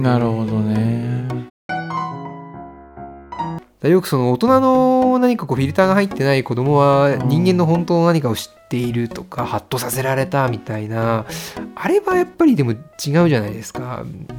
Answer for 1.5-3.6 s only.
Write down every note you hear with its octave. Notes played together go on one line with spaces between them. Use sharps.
E3 F#5
C6
B5
C#3
B5
C#2
C#2
B5
E3 A#5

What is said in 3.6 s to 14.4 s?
だよくその大人の何かこうフィルターが入ってない子供はうん人間の本当の何かを知っているとかハッとさせられたみたいな。あれはやっぱりでも違うじゃないですか。